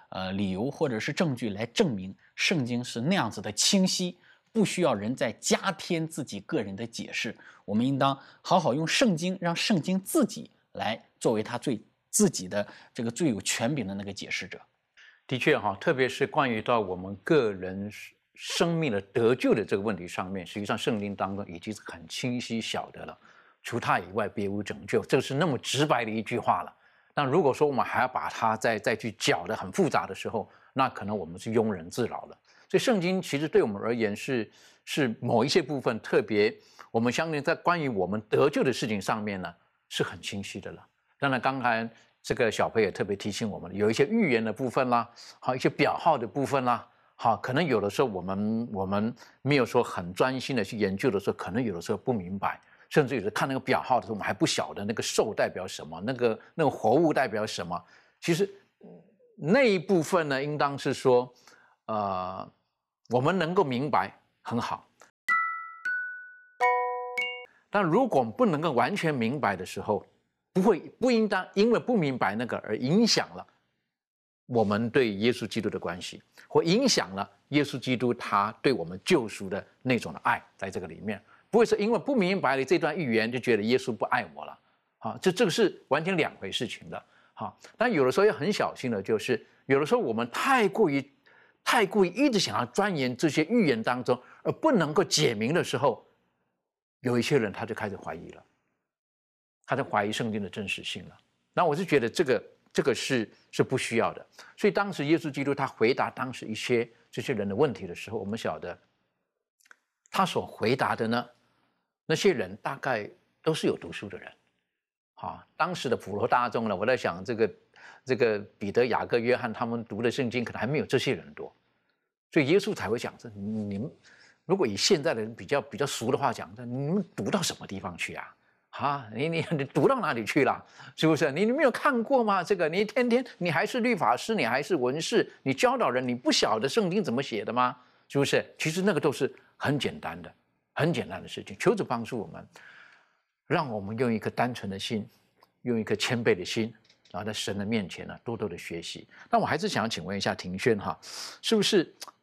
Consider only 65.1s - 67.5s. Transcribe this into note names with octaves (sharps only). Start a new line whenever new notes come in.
E6 F6 B6
F#6
B4 F#5 B5 A#6 C#7
C#7 F7